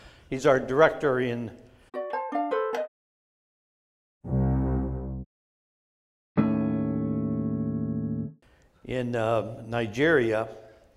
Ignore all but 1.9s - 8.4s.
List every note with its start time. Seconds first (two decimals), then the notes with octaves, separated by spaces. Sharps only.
1.94 F#4 D5
2.13 C5 A5
2.32 D4 F5
2.51 A4 B4 C5
2.73 A4 D#5
4.25 C2
6.37 D#2 A2 A3 C#4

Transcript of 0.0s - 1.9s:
He's our director in,